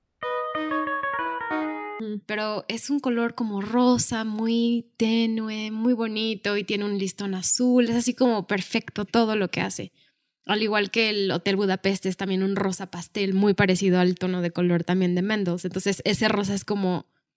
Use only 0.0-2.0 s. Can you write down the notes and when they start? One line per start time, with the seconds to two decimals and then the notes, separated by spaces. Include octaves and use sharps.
0.23 B4 D#5
0.55 D#4 D#5
0.71 C#5
0.87 C#5
1.03 C#5
1.14 A#4
1.19 E4 B4
1.41 A#4
1.50 D#4 F#4
1.62 G#4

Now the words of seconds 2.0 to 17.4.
pero es un color como rosa, muy tenue, muy bonito y tiene un listón azul, es así como perfecto todo lo que hace. Al igual que el Hotel Budapest es también un rosa pastel muy parecido al tono de color también de Mendels. Entonces ese rosa es como